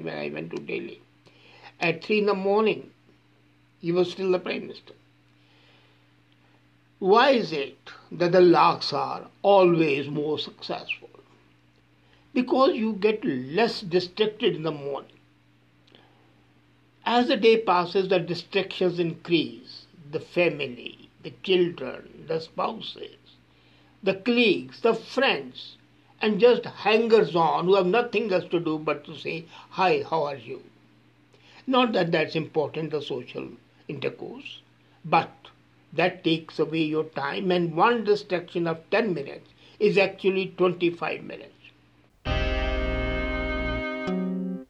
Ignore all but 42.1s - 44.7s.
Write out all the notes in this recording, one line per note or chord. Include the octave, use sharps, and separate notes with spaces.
D#1 A#1 C4 D#4 G4
F#3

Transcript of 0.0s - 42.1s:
when I went to Delhi. At 3 in the morning, he was still the Prime Minister. Why is it that the larks are always more successful? Because you get less distracted in the morning. As the day passes, the distractions increase. The family, the children, the spouses, the colleagues, the friends, and just hangers on who have nothing else to do but to say, Hi, how are you? Not that that's important, the social intercourse, but that takes away your time, and one distraction of 10 minutes is actually 25 minutes.